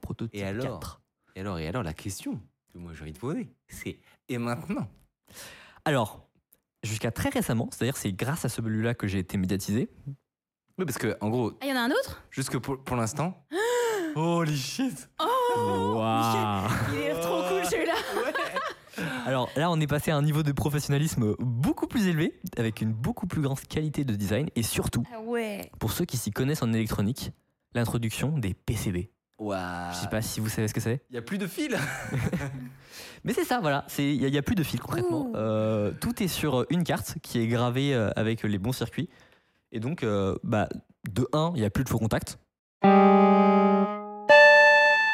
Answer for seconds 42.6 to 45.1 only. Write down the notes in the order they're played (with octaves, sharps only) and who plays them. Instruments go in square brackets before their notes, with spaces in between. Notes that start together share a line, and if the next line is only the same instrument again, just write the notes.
[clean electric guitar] G3 G4 [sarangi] G#3
[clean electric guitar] D5 [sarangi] A5